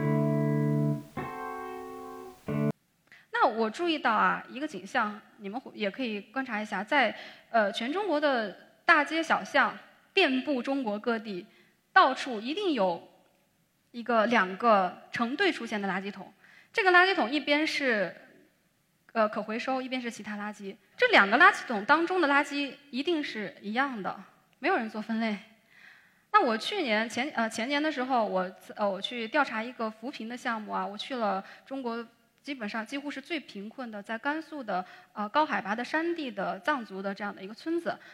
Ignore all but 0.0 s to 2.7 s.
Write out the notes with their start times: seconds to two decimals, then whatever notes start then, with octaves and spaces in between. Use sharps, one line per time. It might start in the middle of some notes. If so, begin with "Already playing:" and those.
Already playing: D3 A3 E4
1.17 C4 F#4 A4 C5
2.48 D3 A3 D4